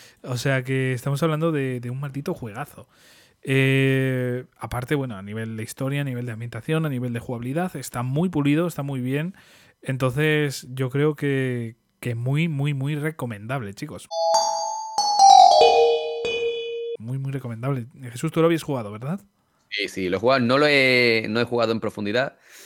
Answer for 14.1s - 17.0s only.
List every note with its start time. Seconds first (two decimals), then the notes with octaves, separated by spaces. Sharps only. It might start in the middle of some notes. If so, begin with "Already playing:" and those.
Already playing: E5 G#5
14.34 A5
14.98 G#5
15.19 G5
15.30 F#5
15.40 F5
15.51 D#5
15.61 A#4
16.25 A#4